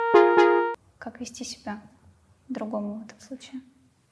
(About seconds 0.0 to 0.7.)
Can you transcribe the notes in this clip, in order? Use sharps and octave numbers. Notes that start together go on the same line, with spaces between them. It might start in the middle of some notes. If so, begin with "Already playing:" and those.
Already playing: A#4
F4 G#4
F4 G#4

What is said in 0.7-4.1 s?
как вести себя другому в этом случае?